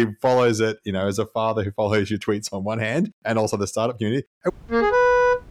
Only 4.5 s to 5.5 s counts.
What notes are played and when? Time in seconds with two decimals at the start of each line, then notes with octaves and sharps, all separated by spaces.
4.71 A#3
4.81 G#4
4.91 B4